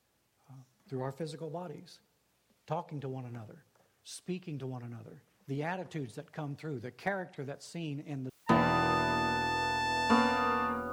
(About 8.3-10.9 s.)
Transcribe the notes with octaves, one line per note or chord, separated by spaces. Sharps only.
E1 A#3 B3 E4 A5
A#3 B3 C#4